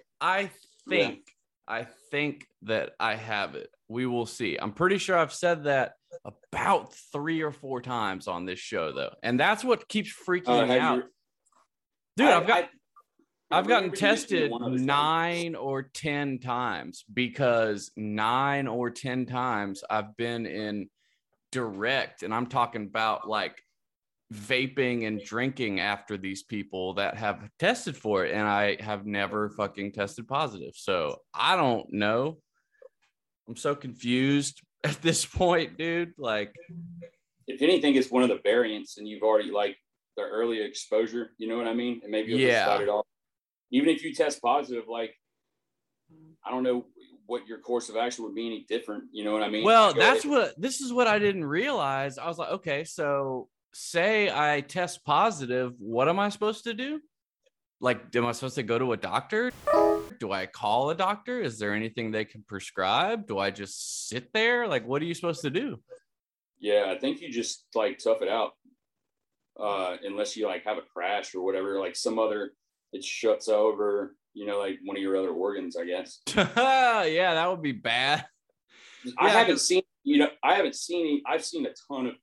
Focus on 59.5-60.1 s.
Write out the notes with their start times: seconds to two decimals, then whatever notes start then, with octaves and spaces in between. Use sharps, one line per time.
59.67 D5
59.70 D#5
59.73 E4
59.76 G#4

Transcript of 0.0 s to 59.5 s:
I think I think that I have it. We will see. I'm pretty sure I've said that about three or four times on this show, though, and that's what keeps freaking Uh, me out, you- dude. I- have got. I- I've gotten Remember you mentioned it tested one other time. nine or 10 times because nine or 10 times I've been in direct, and I'm talking about like vaping and drinking after these people that have tested for it, and I have never fucking tested positive. So I don't know. I'm so confused at this point, dude. Like, if anything, it's one of the variants, and you've already like the early exposure. You know what I mean? And maybe you'll Yeah. just start it off. Even if you test positive, like I don't know what your course of action would be any different. You know what I mean? Well, Go that's ahead. what this is what I didn't realize. I was like, okay, so say I test positive, what am I supposed to do? Like, am I supposed to go to a doctor?